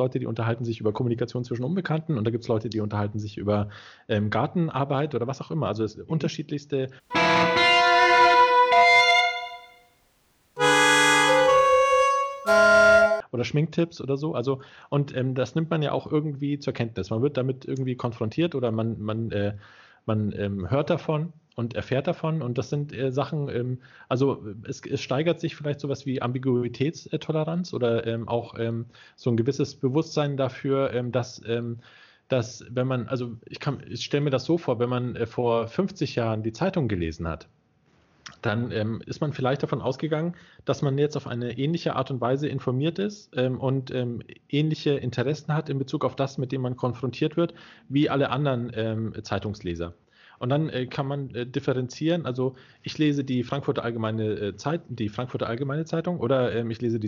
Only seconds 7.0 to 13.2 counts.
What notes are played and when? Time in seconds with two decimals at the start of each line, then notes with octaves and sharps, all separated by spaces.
7.16 F3 E4 B4
7.57 F4
8.72 F5
10.59 D3 G#4 B4
11.27 C5
11.48 C#5
12.48 G#3 E5 F6